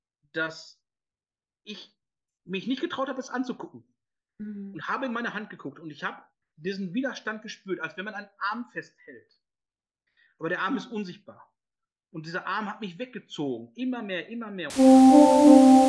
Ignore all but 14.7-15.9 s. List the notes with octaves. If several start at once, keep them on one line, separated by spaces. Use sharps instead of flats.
C4
D4
C4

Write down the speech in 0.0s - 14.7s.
dass ich mich nicht getraut habe, es anzugucken mhm. und habe in meine Hand geguckt und ich habe diesen Widerstand gespürt, als wenn man einen Arm festhält. Aber der Arm ist unsichtbar. Und dieser Arm hat mich weggezogen, immer mehr, immer mehr.